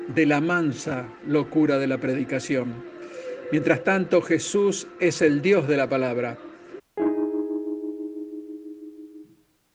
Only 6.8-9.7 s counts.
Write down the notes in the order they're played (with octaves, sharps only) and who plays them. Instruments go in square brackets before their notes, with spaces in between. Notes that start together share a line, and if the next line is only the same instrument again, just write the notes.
[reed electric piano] D#4 E4 G#4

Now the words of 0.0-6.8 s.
de la mansa locura de la predicación. Mientras tanto, Jesús es el Dios de la palabra